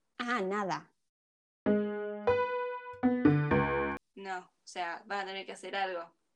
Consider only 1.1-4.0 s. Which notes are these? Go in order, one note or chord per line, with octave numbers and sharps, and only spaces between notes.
G#3
B4
B3
D3
C#2